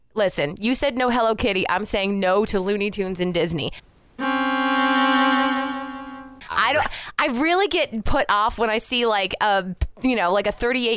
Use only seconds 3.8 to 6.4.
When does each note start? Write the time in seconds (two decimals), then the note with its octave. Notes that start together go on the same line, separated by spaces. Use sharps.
4.20 C4 C#4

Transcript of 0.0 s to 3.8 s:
Listen, you said no Hello Kitty. I'm saying no to Looney Tunes and Disney.